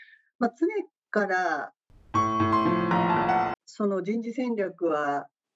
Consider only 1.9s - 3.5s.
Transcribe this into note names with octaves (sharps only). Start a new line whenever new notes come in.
A2 C#6
A2
C6
F3
A#1 A#5
A5
A#1
F#5